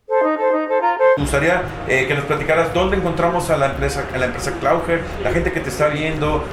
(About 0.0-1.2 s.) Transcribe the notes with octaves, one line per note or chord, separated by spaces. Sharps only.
A4 C5
D#4
A4 C5
D#4
A4 C5
F4 A#5
A4 C5